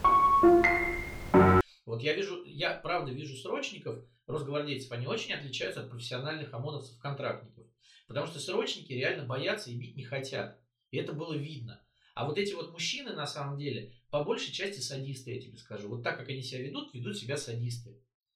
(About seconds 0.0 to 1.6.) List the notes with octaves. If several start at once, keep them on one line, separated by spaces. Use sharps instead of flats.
C#6
F4
C7
F#2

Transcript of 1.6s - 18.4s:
Вот я вижу, я правда вижу срочников, росгвардейцев, они очень отличаются от профессиональных ОМОНовцев-контрактников. Потому что срочники реально боятся и бить не хотят. И это было видно. А вот эти вот мужчины, на самом деле, по большей части садисты, я тебе скажу. Вот так, как они себя ведут, ведут себя садисты.